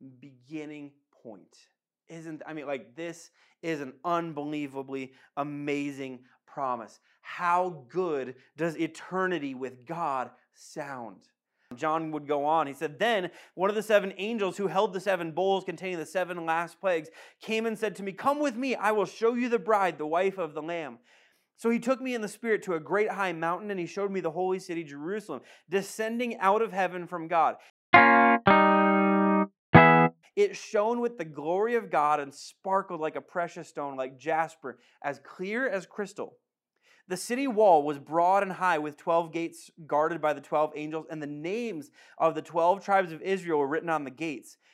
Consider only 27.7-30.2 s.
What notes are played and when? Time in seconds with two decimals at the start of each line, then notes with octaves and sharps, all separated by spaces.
27.94 A#3 C#4 F4
28.47 G3 D#4
29.75 E3 B3 G#4 B4 E5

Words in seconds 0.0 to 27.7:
beginning point. Isn't, I mean, like, this is an unbelievably amazing promise. How good does eternity with God sound? John would go on. He said, Then one of the seven angels who held the seven bowls containing the seven last plagues came and said to me, Come with me, I will show you the bride, the wife of the Lamb. So he took me in the Spirit to a great high mountain, and he showed me the holy city, Jerusalem, descending out of heaven from God.